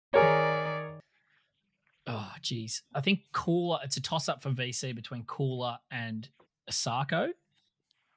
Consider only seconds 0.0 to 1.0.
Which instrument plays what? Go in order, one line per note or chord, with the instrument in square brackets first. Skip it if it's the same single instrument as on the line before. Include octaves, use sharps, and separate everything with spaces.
[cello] D#3 D5 [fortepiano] G#4 A#4 C#5